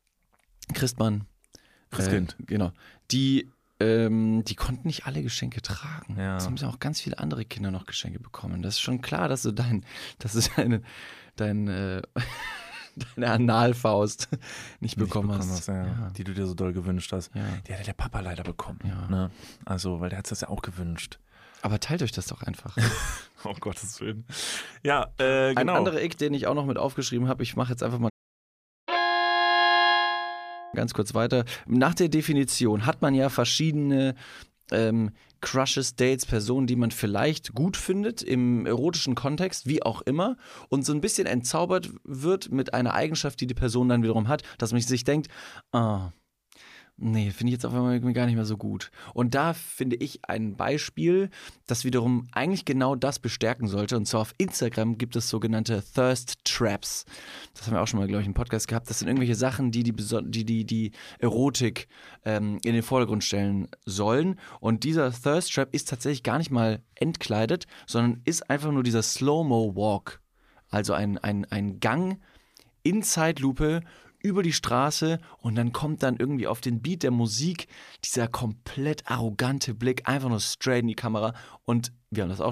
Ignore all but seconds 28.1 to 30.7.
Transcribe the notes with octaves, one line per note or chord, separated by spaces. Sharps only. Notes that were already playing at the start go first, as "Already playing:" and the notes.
F4 G#5